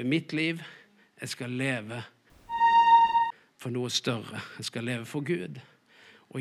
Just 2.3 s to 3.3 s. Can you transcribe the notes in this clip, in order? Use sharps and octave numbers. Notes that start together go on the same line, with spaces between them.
A#5